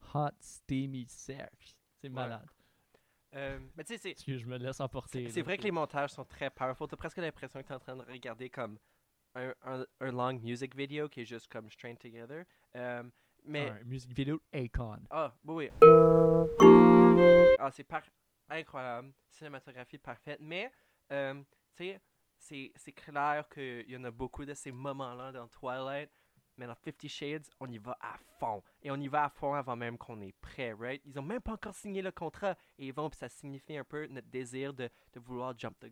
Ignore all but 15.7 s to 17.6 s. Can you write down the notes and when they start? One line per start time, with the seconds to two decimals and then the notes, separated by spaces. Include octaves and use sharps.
15.82 E3 A#4
16.60 F3 A#3 D#4 G4 C#6
17.19 C5